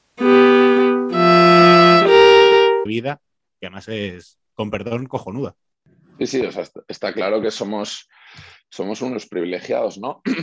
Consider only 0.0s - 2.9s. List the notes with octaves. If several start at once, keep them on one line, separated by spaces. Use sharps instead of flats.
B3 G4
F3 E5
G4 A#4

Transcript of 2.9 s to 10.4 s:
vida que además es, con perdón, cojonuda. Sí, sí, o sea, está, claro que somos, somos unos privilegiados, ¿no?